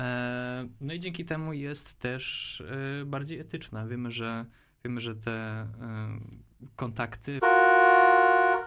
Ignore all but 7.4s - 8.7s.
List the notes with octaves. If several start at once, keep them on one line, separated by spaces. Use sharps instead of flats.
F4 F#4 A#4